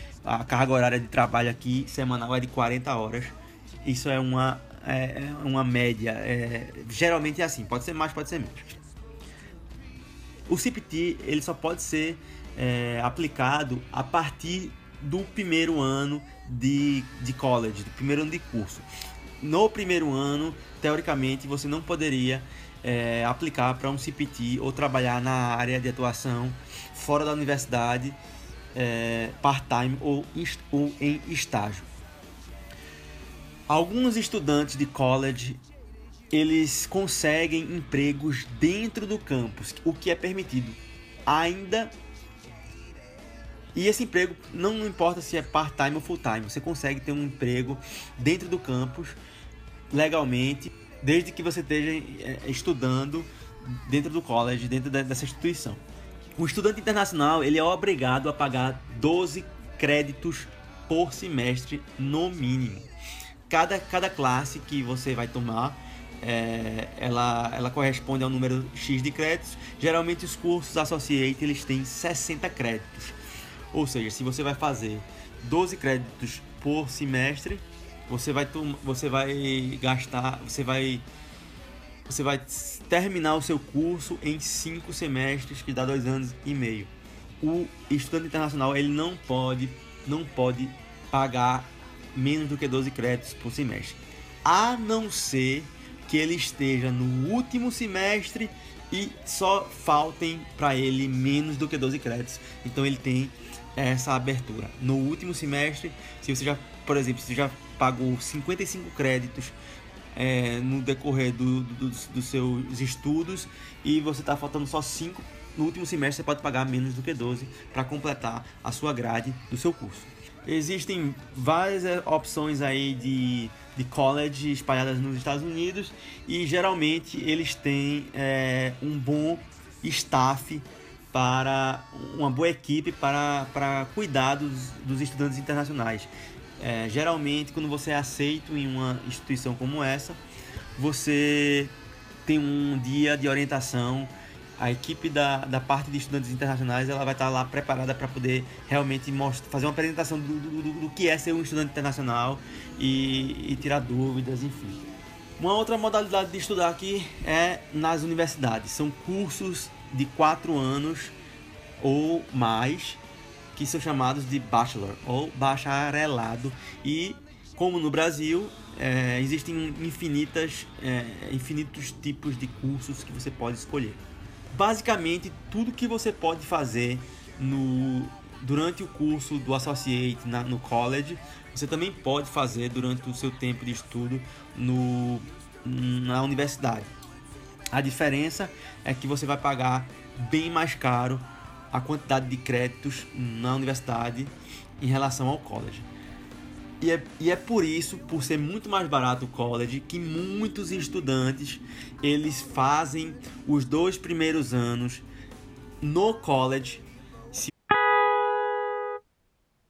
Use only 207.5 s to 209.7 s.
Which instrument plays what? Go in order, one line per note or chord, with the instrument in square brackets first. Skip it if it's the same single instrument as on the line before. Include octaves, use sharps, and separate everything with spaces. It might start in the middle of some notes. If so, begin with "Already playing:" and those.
[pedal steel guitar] G#4 B4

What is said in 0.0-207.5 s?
a carga horária de trabalho aqui semanal é de 40 horas. Isso é uma, é, é uma média. É, geralmente é assim, pode ser mais, pode ser menos. O CPT, ele só pode ser é, aplicado a partir do primeiro ano de, de college, do primeiro ano de curso. No primeiro ano, teoricamente, você não poderia é, aplicar para um CPT ou trabalhar na área de atuação fora da universidade, é, part-time ou, ou em estágio. Alguns estudantes de college eles conseguem empregos dentro do campus, o que é permitido. Ainda e esse emprego não importa se é part-time ou full-time, você consegue ter um emprego dentro do campus legalmente desde que você esteja é, estudando dentro do college, dentro dessa instituição. O estudante internacional ele é obrigado a pagar 12 créditos por semestre no mínimo. Cada, cada classe que você vai tomar, é, ela, ela corresponde ao número X de créditos. Geralmente os cursos Associate eles têm 60 créditos. Ou seja, se você vai fazer 12 créditos por semestre, você vai você vai gastar, você vai você vai terminar o seu curso em cinco semestres, que dá dois anos e meio. O estudante internacional ele não pode não pode pagar menos do que 12 créditos por semestre, a não ser que ele esteja no último semestre e só faltem para ele menos do que 12 créditos. Então ele tem essa abertura. No último semestre, se você já, por exemplo, se já pagou 55 créditos é, no decorrer do, do, dos seus estudos e você está faltando só 5, no último semestre você pode pagar menos do que 12 para completar a sua grade do seu curso. Existem várias é, opções aí de, de college espalhadas nos Estados Unidos e geralmente eles têm é, um bom staff para uma boa equipe para, para cuidar dos, dos estudantes internacionais. É, geralmente, quando você é aceito em uma instituição como essa, você tem um dia de orientação a equipe da, da parte de estudantes internacionais ela vai estar lá preparada para poder realmente mostrar, fazer uma apresentação do, do, do, que é ser um estudante internacional e, e tirar dúvidas, enfim. Uma outra modalidade de estudar aqui é nas universidades. São cursos de quatro anos ou mais que são chamados de bachelor ou bacharelado. E como no Brasil é, existem infinitas é, infinitos tipos de cursos que você pode escolher. Basicamente tudo que você pode fazer no durante o curso do associate na, no college você também pode fazer durante o seu tempo de estudo no, na universidade. A diferença é que você vai pagar bem mais caro a quantidade de créditos na universidade em relação ao college. E é, e é por isso, por ser muito mais barato o college, que muitos estudantes eles fazem os dois primeiros anos no college. Se